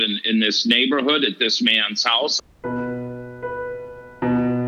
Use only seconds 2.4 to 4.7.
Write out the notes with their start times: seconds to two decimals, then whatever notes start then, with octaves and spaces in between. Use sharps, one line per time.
2.64 B2 B4
3.42 B4
4.22 B2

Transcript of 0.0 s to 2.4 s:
in, in this neighborhood at this man's house.